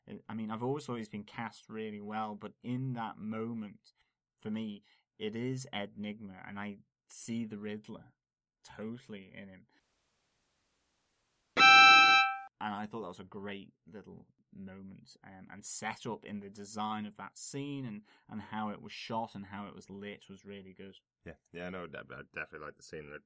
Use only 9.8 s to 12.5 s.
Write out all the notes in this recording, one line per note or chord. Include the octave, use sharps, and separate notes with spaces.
G5 E6